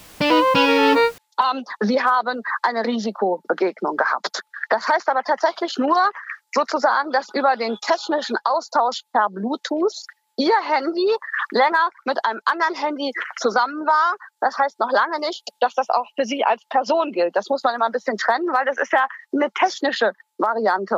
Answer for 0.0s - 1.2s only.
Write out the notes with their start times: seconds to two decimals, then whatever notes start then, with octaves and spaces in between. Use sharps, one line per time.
0.21 D4
0.30 D#4 B4
0.42 C5
0.55 C#4 B4
0.67 A#4
0.79 A4
0.95 A#4